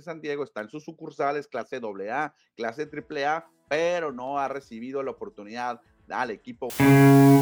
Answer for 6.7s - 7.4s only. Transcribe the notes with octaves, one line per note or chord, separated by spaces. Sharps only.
C#3